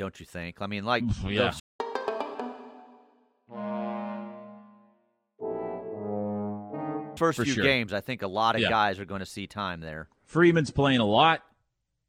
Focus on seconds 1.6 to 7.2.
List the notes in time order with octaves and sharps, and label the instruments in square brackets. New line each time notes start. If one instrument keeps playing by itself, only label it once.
[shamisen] A#4
C5
A3
D4
B3
[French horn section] A#2 [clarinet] G#3
[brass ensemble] A#1 F#2 B2 E4 G4 A4
G#2
D3 D#3 A3 C#4 D#4 A4